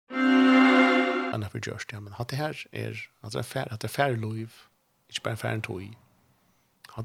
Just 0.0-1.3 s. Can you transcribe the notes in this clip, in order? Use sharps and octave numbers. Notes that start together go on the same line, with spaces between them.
C4 D4 F#4 F5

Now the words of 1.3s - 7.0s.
enda for gjørst, ja, men hatt det her er, at det er fær, at det er fær liv, ikke bare fær en tog. Hatt